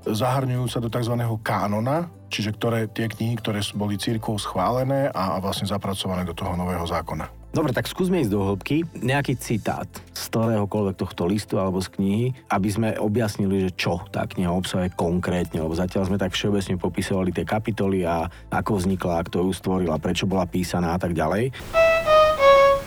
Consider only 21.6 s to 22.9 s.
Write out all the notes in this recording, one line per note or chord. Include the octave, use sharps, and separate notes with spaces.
E5
D#5
C#5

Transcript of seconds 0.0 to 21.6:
Zahrňujú sa do tzv. kánona, čiže ktoré, tie knihy, ktoré boli církvou schválené a, a vlastne zapracované do toho nového zákona. Dobre, tak skúsme ísť do hĺbky. Nejaký citát z ktoréhokoľvek tohto listu alebo z knihy, aby sme objasnili, že čo tá kniha obsahuje konkrétne, lebo zatiaľ sme tak všeobecne popisovali tie kapitoly a ako vznikla, kto ju stvoril a prečo bola písaná a tak ďalej.